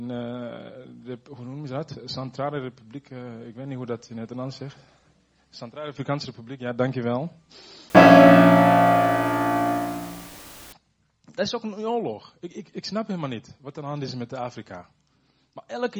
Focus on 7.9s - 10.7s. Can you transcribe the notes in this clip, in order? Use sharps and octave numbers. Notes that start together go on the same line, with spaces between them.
A#1 C#4 E5